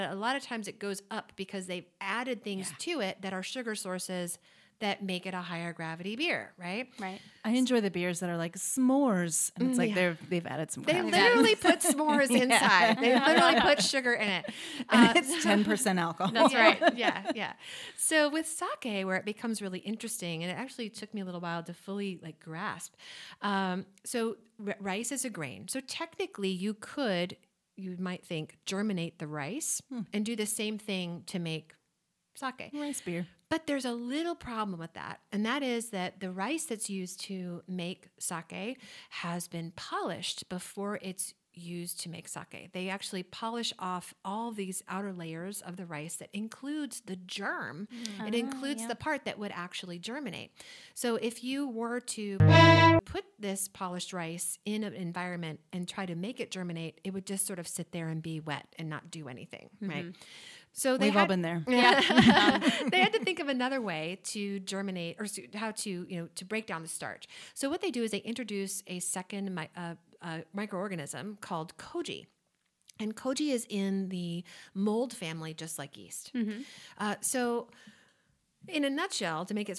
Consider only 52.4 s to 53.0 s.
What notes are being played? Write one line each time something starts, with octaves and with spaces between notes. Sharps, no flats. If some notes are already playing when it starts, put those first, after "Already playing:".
Already playing: G#2 D#3
E4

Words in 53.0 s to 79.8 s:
put this polished rice in an environment and try to make it germinate, it would just sort of sit there and be wet and not do anything, right? Mm-hmm. So they We've all been there. Yeah, they had to think of another way to germinate or to- how to you know to break down the starch. So what they do is they introduce a second mi- uh, uh, microorganism called koji. And koji is in the mold family, just like yeast. Uh, so, in a nutshell, to make it